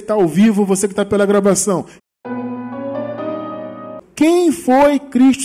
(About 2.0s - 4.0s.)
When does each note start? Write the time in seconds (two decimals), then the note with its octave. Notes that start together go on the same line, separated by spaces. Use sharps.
2.25 A#2 B3 B4
2.56 A#2
2.72 C#4 C#5
2.87 A#2
2.95 D4 D5
3.18 G3 D#4 D#5